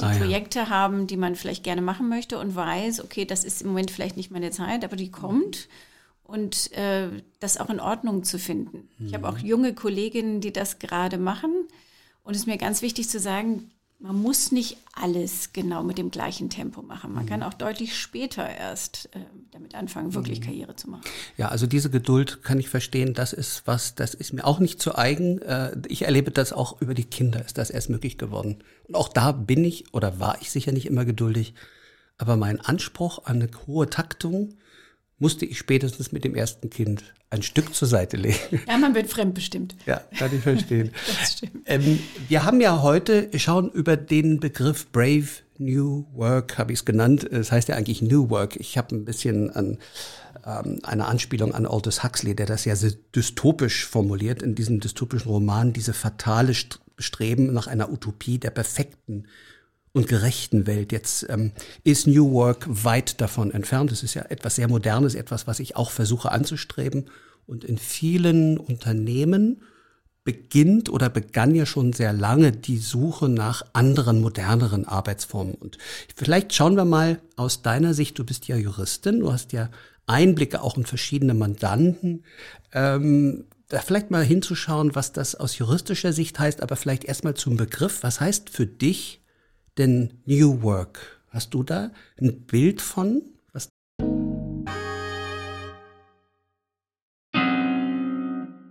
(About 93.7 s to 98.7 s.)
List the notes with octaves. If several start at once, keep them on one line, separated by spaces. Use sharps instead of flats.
G1 A3 B3 D#4
F#2 G#4 D#5 G5 C#6 G6
F#3 C4 C#4 D#4